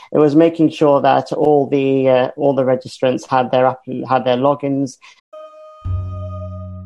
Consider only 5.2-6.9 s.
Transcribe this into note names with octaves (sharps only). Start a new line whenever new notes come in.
D#5
F#2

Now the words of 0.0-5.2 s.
it was making sure that all the, uh, all the registrants had their, had their logins